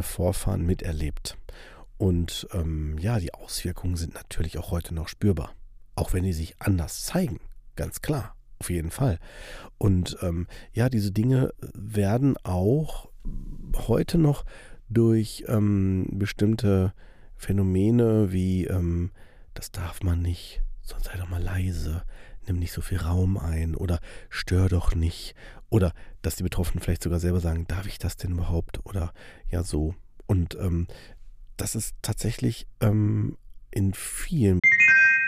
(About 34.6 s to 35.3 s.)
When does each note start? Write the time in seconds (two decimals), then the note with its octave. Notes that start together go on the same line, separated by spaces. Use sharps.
34.64 C7
34.72 A#6
34.80 D#7
34.88 G6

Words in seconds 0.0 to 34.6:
Vorfahren miterlebt. Und ähm, ja, die Auswirkungen sind natürlich auch heute noch spürbar. Auch wenn die sich anders zeigen, ganz klar, auf jeden Fall. Und ähm, ja, diese Dinge werden auch heute noch durch ähm, bestimmte Phänomene wie ähm, das darf man nicht, sonst sei doch mal leise, nimm nicht so viel Raum ein oder stör doch nicht oder dass die Betroffenen vielleicht sogar selber sagen, darf ich das denn überhaupt oder ja so und ähm, das ist tatsächlich ähm, in vielen